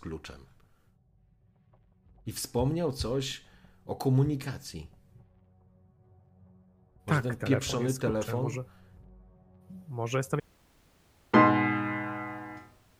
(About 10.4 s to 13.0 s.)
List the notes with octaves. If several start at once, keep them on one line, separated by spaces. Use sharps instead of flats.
G#2 B2 C6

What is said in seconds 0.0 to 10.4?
kluczem. I wspomniał coś o komunikacji. Może ten telefon pieprzony kluczem, telefon. Może, może jest tam